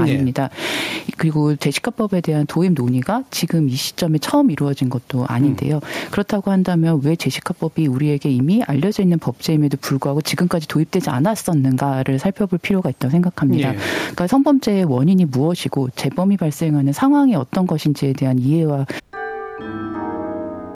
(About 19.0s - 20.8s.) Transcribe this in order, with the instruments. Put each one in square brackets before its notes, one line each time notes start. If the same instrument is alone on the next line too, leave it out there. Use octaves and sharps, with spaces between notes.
[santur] G4 F#5 [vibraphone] A4
[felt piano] D2 G#2 A6 [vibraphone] B3 E4
[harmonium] F#2 [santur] D#4 F#4 G#4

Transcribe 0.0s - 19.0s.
아닙니다. 네. 그리고 제시카법에 대한 도입 논의가 지금 이 시점에 처음 이루어진 것도 아닌데요. 음. 그렇다고 한다면 왜 제시카법이 우리에게 이미 알려져 있는 법제임에도 불구하고 지금까지 도입되지 않았었는가를 살펴볼 필요가 있다고 생각합니다. 네. 그러니까 성범죄의 원인이 무엇이고 재범이 발생하는 상황이 어떤 것인지에 대한 이해와